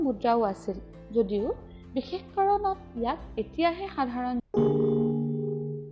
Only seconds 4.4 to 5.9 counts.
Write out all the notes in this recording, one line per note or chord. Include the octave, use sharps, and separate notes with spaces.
D3 A#3 G4 G#4